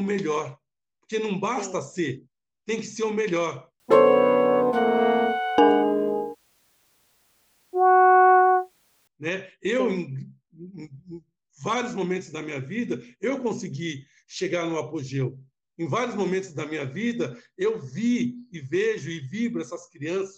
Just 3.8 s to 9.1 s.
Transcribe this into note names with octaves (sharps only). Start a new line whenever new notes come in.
F#2 D3 B3 A4 C5 C#5 C6
F2 A3 A#3 F#5
D#2 G#3 D4 G#4 A#4 G#5
F#4